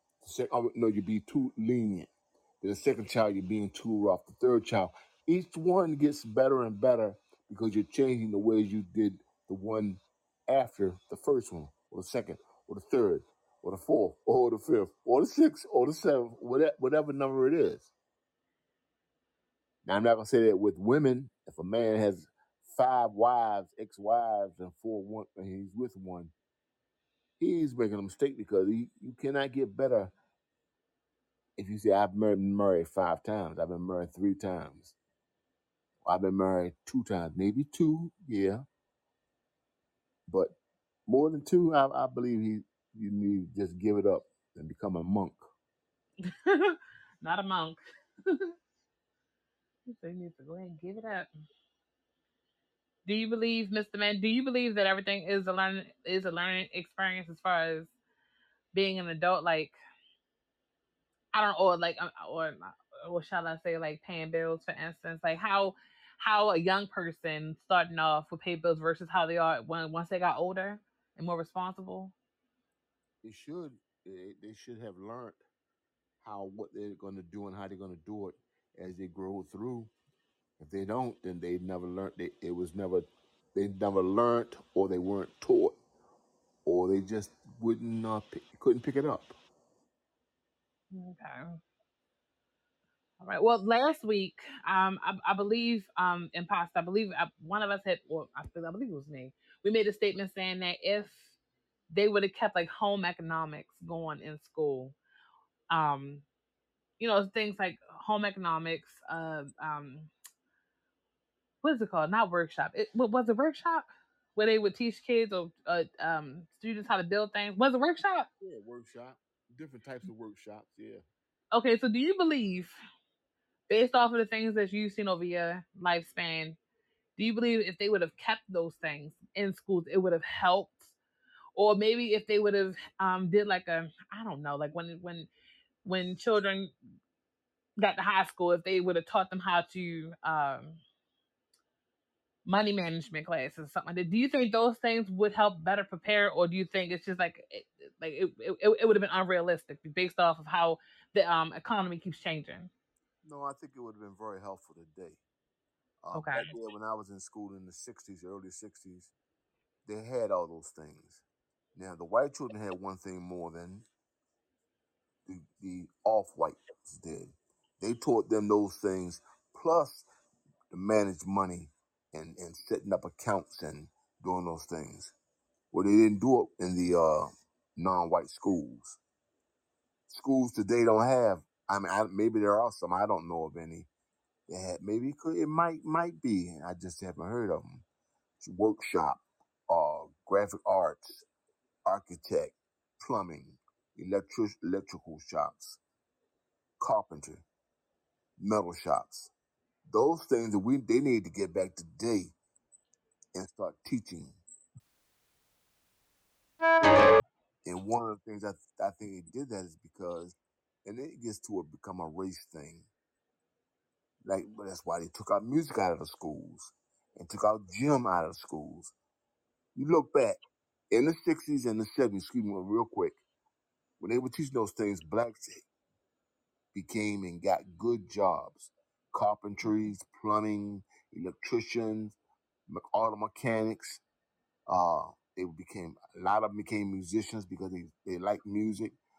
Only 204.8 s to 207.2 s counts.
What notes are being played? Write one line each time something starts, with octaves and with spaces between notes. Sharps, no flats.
E4
G2 E3 D#4 G#4 C#5 B5
A3 C4 G#4 C#5 D5